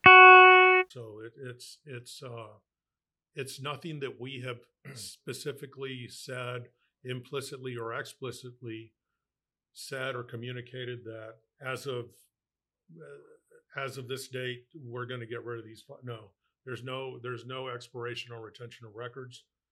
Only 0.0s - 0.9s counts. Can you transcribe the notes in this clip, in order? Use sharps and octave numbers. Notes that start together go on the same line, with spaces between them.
F#4